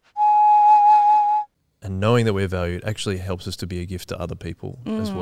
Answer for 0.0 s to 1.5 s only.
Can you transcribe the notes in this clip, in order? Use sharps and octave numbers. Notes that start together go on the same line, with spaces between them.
G#5